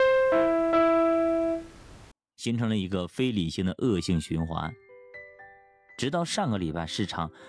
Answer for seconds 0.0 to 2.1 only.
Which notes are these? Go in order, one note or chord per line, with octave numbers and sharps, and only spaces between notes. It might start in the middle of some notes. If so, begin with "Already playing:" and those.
Already playing: C5
E4
E4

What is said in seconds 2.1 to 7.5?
形成了一个非理性的恶性循环，直到上个礼拜市场